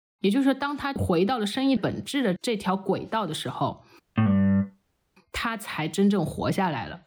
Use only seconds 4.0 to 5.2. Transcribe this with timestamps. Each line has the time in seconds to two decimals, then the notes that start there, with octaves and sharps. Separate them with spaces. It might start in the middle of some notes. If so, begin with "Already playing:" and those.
4.18 A2
4.26 G2